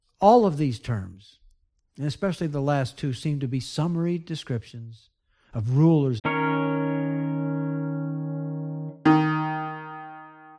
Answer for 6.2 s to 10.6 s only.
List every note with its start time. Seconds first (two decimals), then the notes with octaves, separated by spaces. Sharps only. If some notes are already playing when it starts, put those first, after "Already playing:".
6.25 D#3 C#4 A#4 C#5
9.05 D#3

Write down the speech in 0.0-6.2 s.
all of these terms, and especially the last two, seem to be summary descriptions of rulers